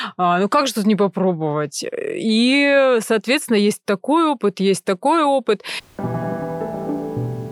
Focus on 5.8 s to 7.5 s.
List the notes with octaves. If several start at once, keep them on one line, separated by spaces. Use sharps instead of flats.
G3
B2 E3
E3
G3
B3
E3
A3 A4
G3
A3 D4
B2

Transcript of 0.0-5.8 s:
А, ну как же тут не попробовать? И, соответственно, есть такой опыт, есть такой опыт.